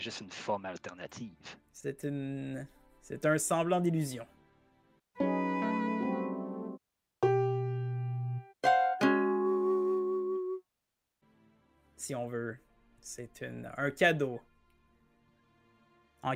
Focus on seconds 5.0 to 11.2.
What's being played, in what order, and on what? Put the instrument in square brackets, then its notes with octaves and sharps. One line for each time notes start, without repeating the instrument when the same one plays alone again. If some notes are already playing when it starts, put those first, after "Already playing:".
[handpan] F#3 D#4 G#4 [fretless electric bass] C#4 [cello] B4
[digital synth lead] A3
[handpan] G3 C4 F#4
[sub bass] B2 [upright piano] G4
[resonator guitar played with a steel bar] C5 F5 F#5
[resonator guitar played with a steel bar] G#3 C#4 [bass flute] F#4